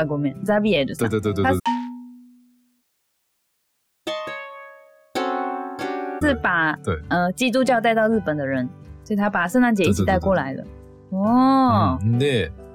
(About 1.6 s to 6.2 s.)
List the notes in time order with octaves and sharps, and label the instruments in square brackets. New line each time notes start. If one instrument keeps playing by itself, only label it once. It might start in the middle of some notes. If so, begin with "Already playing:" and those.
[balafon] B3 A#5
[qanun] D#5 A5 C6 C#6
C#5
C4 C#4 F#4 A4
C#4 D4 F#4 G4